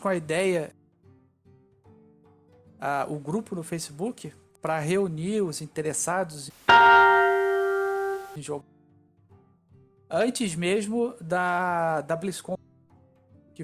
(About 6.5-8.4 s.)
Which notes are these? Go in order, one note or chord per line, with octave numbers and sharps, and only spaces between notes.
G4 F5 A#5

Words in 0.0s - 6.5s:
com a ideia o grupo no Facebook para reunir os interessados